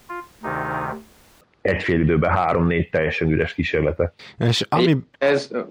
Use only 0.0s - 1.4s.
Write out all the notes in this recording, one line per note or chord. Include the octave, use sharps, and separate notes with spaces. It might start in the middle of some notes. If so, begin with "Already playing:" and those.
F4
D2 C3 D#3 D#4